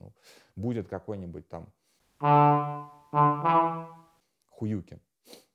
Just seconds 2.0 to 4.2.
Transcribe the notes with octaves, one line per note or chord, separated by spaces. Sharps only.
D3
D3
E3